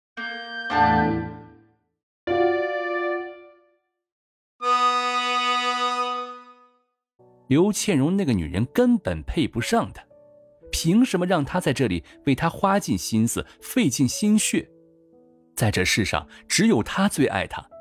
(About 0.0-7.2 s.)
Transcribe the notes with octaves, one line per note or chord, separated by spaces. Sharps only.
A#3 G6
E2 A2 D3 A#3 D4 G4 D5 A5
F4 F#4 D5
B3 D#6